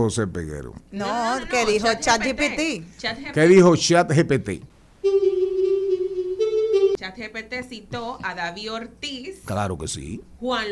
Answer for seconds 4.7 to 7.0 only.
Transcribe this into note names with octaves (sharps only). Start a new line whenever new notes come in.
G4
F#4
F#4
F#4
G4
F#4
F#4
A4
A4
G4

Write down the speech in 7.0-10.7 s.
ChatGPT citó a David Ortiz, Claro que sí, Juan